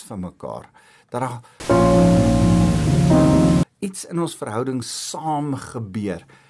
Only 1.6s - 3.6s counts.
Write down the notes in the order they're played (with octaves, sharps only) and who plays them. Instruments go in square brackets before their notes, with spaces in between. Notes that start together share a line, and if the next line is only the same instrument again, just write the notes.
[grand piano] A#1 C#4 F4
G#2 F3
A#1
G#2 F3
D#2
C#3 F3
D#2 C4 D#4
C#3 F3